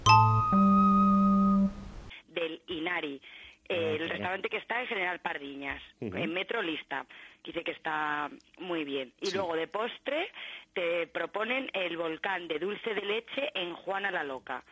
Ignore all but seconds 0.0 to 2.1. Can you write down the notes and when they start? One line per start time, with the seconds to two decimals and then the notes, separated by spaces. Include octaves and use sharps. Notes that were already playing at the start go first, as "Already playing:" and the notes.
0.06 A2 A5 C6 D#6
0.52 G3